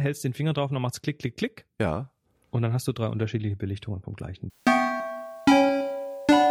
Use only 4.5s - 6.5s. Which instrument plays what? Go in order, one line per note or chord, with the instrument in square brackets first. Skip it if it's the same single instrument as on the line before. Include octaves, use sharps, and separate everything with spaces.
[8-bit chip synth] B3 [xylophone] E5 G5 C#6 G6
[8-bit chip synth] C#4 [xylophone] C#5 G5 B5
[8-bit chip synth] D4 [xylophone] D5 F#5 B5